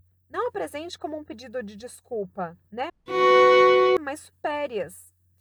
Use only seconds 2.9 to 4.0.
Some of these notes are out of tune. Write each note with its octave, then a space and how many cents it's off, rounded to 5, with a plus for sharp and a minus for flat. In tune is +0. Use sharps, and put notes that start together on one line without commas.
F#4 +5 B4 +15